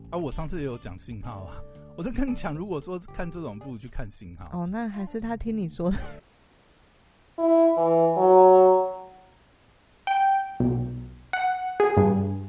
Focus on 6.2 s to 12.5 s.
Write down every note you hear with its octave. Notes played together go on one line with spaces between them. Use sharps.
E4
E3
F#3
G5
B1
F#5
G#4
G2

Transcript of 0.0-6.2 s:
啊，我上次也有讲信号啊，我就跟你讲，如果说看这种，不如去看信号。哦，那还是他听你说的。